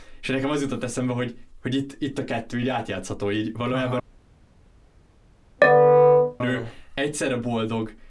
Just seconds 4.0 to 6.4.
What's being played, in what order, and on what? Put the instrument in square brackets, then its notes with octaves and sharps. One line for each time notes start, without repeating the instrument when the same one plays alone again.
[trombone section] D3 B3 [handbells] D5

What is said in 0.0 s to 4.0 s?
És nekem az jutott eszembe, hogy, hogy itt, itt a kettő így átjátszható, így valójában